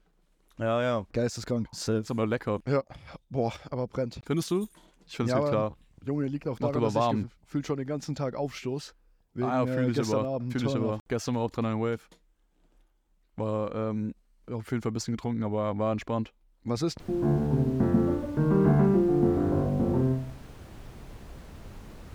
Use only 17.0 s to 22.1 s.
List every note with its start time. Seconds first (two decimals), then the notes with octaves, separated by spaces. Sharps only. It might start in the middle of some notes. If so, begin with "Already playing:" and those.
17.08 F3
17.22 D2
17.37 D2
17.51 C3
17.65 C3
17.80 F2
17.94 F2
18.07 D4
18.23 D4
18.37 D#3
18.51 G3
18.65 D2
18.79 G3
18.94 F3
19.08 D3
19.23 F2
19.36 G2
19.51 G1
19.65 G1
19.79 F2
19.94 C3